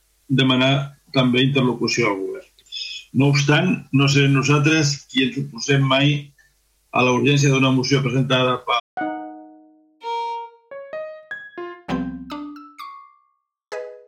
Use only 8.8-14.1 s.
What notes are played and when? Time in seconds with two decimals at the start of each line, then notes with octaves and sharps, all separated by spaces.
8.97 D#4 F#5
10.03 A#4
10.71 C#5
10.93 D#5
11.31 G#6
11.58 F4
11.88 C2 F3 G3 B3 C4 G6
12.30 D4 D#6
12.56 E6
12.78 C#6 D6 C7
13.72 G#4 B4 D#5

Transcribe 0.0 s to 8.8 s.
demanar també interlocució al govern. No obstant, no serem nosaltres qui ens oposem mai a la urgència d'una moció presentada